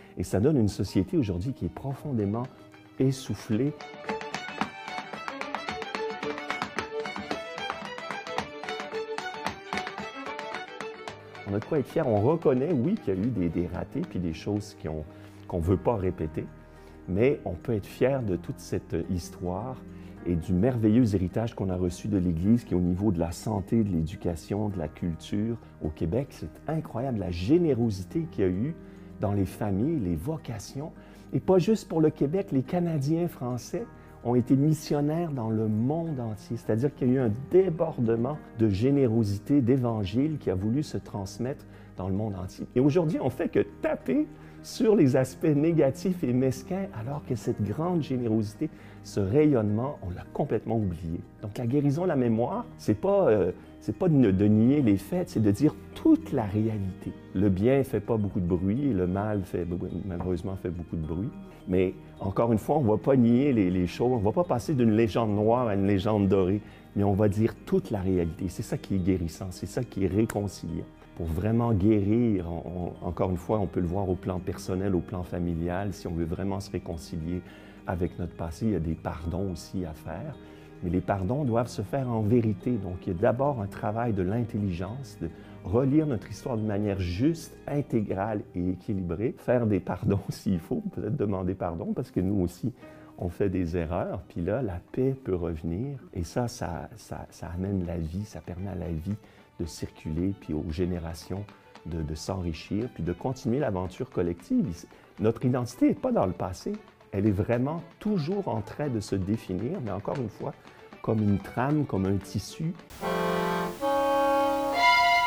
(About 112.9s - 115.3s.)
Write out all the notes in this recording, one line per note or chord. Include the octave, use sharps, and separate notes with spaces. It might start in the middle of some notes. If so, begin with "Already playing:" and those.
F3 G3 A3
C#4 D#4
F5 B5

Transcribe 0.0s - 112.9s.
Et ça donne une société aujourd'hui qui est profondément essoufflée. On a de quoi être fier. On reconnaît, oui, qu'il y a eu des, ratés puis des choses qu'on ne veut pas répéter, mais on peut être fier de toute cette histoire et du merveilleux héritage qu'on a reçu de l'Église, qui est au niveau de la santé, de l'éducation, de la culture au Québec. C'est incroyable la générosité qu'il y a eu dans les familles, les vocations. Et pas juste pour le Québec, les Canadiens français ont été missionnaires dans le monde entier. C'est-à-dire qu'il y a eu un débordement de générosité, d'évangile qui a voulu se transmettre dans le monde entier. Et aujourd'hui, on fait que taper sur les aspects négatifs et mesquins, alors que cette grande générosité, ce rayonnement, on l'a complètement oublié. Donc la guérison de la mémoire, c'est pas euh, c'est pas de, de, nier les faits, c'est de dire toute la réalité. Le bien fait pas beaucoup de bruit le mal fait malheureusement fait beaucoup de bruit. Mais encore une fois, on va pas nier les, les choses, on va pas passer d'une légende noire à une légende dorée, mais on va dire toute la réalité. C'est ça qui est guérissant, c'est ça qui est réconciliant pour vraiment guérir. encore une fois, on peut le voir au plan personnel, au plan familial. Si on veut vraiment se réconcilier avec notre passé, il y a des pardons aussi à faire. Mais les pardons doivent se faire en vérité. Donc, il y a d'abord un travail de l'intelligence, de relire notre histoire de manière juste, intégrale et équilibrée. Faire des pardons s'il faut, peut-être demander pardon, parce que nous aussi, on fait des erreurs. Puis là, la paix peut revenir. Et ça, ça, ça, ça amène la vie, ça permet à la vie de circuler, puis aux générations de, s'enrichir, puis de continuer l'aventure collective. Notre identité n'est pas dans le passé, elle est vraiment toujours en train de se définir, mais encore une fois, comme une trame, comme un tissu